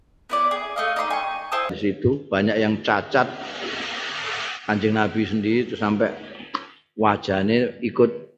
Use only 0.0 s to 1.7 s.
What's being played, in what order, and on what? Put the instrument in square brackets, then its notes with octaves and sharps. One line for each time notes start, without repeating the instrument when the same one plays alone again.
[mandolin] B3 E4 D5
G#4
A3 D#5 F5
D#4 D5 B5 C6
G#5 C#6
E4 C5 A5 D#6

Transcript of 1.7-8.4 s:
di situ banyak yang cacat. Anjing Nabi sendiri itu sampai wajahnya ikut